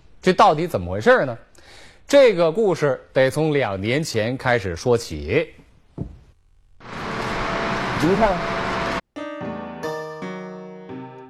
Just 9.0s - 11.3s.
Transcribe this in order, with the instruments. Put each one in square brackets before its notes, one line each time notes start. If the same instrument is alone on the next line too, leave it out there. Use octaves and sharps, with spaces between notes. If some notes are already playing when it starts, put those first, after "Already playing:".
[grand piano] D4 D#4
[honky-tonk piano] E2 G3 A3
[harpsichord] D#3 [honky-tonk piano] D6 A6
[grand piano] F#3
[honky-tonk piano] C3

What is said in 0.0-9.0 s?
这到底怎么回事呢？这个故事得从两年前开始说起。您看